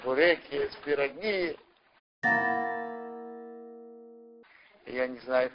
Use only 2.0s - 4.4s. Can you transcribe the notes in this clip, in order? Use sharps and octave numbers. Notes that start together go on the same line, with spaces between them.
A#3 E4 F#5 A6 A#6